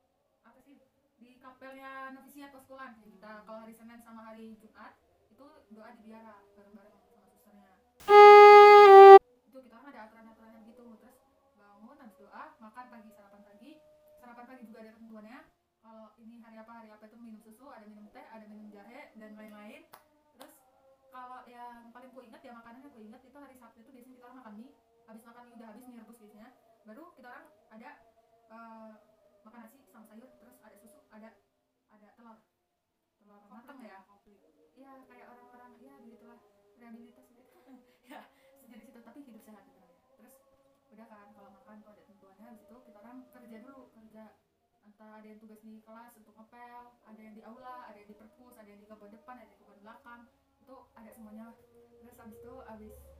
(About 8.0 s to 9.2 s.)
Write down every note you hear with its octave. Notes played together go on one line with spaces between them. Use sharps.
G#4
G4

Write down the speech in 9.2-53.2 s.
Itu kita kan ada aturan-aturannya gitu. Terus bangun habis doa makan pagi sarapan pagi. Sarapan pagi juga ada ketentuannya kalau ini hari apa hari apa itu minum susu ada minum teh ada minum jahe dan lain-lain. Terus kalau yang paling ku ingat ya makanan yang ku ingat itu hari sabtu itu biasanya kita makan mie. Habis makan mie udah habis mie rebus biasanya baru kita orang ada eh, makan nasi sama sayur terus ada susu ada ada telur. Telur matang ya komplit iya kayak orang-orang ya begitulah. Rehabilitas gitu. Ya sejenis itu tapi hidup sehat gitu ya. Terus udah kan kalau makan tuh ada tentuannya. Habis itu kita orang kerja dulu kerja. Entah ada yang tugas di kelas untuk ngepel ada yang di aula ada yang di perpus ada yang di kebun depan ada yang di kebun belakang. Itu ada semuanya terus habis itu habis